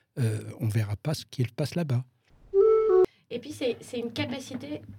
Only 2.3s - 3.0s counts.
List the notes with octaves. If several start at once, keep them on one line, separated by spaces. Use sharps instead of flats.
G4
A4
F#4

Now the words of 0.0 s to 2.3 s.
euh, on verra pas ce qui se passe là-bas.